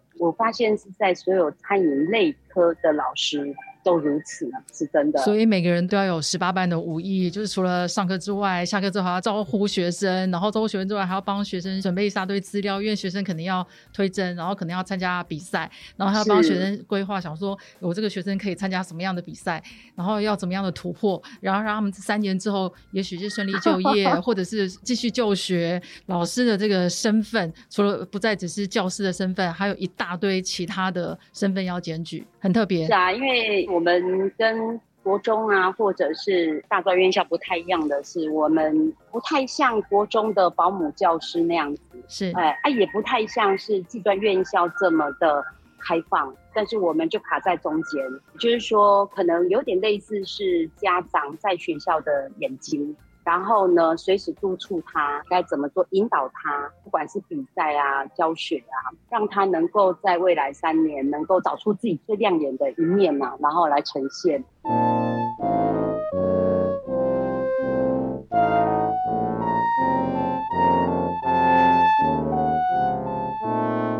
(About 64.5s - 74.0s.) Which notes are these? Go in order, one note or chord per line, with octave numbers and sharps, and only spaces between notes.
A#2 F3 C4 D#4 A5
A1 A2 A3 C4 D#4 F5
D#5
F#2 D#3 A3 C#5
C2 C3 F3 C4 C5
C2 A#2 A3 C4
A1 A2 A3 D#4 F5
F#5
A#1 A2 A3
A#5
F#1 F2 C3 F#3 C4
A5
F2 C3 D#3 A#3 C#4 A#5
A5
F2 C3 F#3 C4 A5
D#2 C#3 A3 C#4
F#5
C#2 C3 F3
A5
A#2 A3 C4 D#4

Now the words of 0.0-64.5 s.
我发现是在所有餐饮类科的老师。都如此，是真的。所以每个人都要有十八般的武艺，就是除了上课之外，下课之后还要招呼学生，然后招呼学生之外，还要帮学生准备一大堆资料，因为学生肯定要推甄，然后可能要参加比赛，然后还要帮学生规划，想说我这个学生可以参加什么样的比赛，然后要怎么样的突破，然后让他们三年之后，也许是顺利就业， 或者是继续就学。老师的这个身份，除了不再只是教师的身份，还有一大堆其他的身份要检举，很特别。是啊，因为。我们跟国中啊，或者是大专院校不太一样的是，我们不太像国中的保姆教师那样子，是。哎哎，也不太像是技专院校这么的开放，但是我们就卡在中间，就是说可能有点类似是家长在学校的眼睛。然后呢，随时督促他该怎么做，引导他，不管是比赛啊、教学啊，让他能够在未来三年能够找出自己最亮眼的一面呐，然后来呈现。